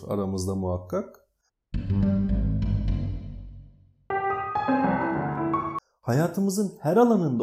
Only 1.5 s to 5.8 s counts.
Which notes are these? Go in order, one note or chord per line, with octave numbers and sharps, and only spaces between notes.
F#1
G2
G3
G#1
G1
F#1
G4
D#6
G#5
C4
C2
E4
D2
E4
C#6